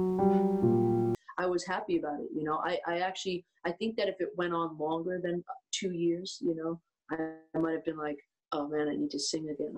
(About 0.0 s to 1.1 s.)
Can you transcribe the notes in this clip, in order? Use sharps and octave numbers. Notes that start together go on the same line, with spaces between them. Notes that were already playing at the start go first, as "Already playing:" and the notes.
Already playing: F#3
G3
A#2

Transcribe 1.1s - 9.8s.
I was happy about it. You know, I, I actually I think that if it went on longer than two years, you know, I, I might have been like, oh man, I need to sing again.